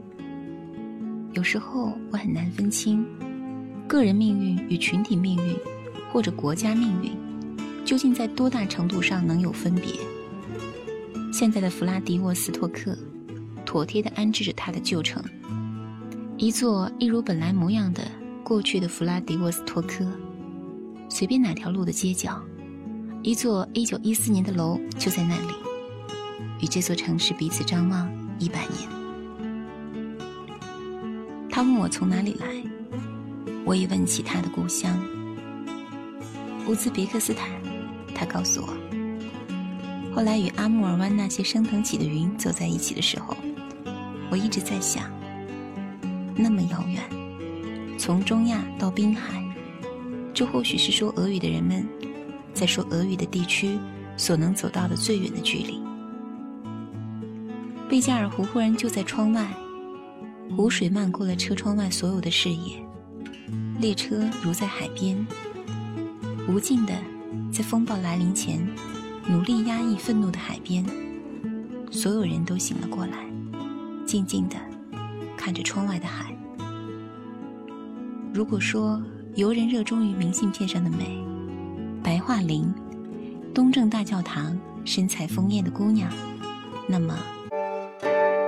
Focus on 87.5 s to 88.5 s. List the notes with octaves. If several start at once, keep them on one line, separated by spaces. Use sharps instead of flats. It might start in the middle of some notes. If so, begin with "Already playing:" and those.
Already playing: G3 D4 A4
G3 D4 A4